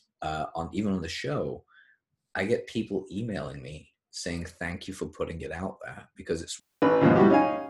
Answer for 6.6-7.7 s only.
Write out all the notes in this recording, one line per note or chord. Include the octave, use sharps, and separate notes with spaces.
A1 B4
D#2 G#2 B2 F3
G3 E4 F#4 G4
C#4 D#4 F5 G#5